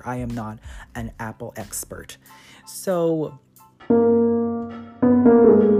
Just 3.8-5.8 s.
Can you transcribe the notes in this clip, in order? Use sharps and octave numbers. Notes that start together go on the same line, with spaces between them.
A#3
B3
A#3
A3
G#3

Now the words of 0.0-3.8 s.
I am not an Apple expert. So